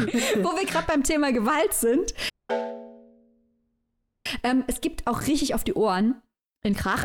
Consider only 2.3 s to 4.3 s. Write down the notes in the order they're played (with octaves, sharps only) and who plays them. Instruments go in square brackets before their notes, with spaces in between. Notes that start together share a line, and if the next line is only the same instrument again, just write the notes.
[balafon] A#3 G#4 B4 C#5 E5 A5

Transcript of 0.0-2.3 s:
wir gerade beim Thema Gewalt sind.